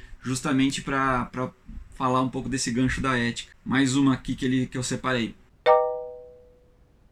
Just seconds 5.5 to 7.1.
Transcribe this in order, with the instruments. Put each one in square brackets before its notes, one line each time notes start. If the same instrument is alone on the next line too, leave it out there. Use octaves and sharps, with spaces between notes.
[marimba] B4 D#5 G5 A#5 D6